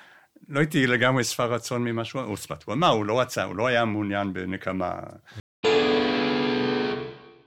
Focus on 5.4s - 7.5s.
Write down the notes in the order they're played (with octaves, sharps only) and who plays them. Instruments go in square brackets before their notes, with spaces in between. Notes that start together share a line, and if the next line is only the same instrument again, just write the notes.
[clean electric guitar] B3 D4 E4 [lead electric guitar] F4 G#4 [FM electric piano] A4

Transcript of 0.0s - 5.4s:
לא הייתי לגמרי שבע רצון ממה שהוא, הוא הוא אמר, הוא לא רצה, הוא לא היה מעוניין בנקמה,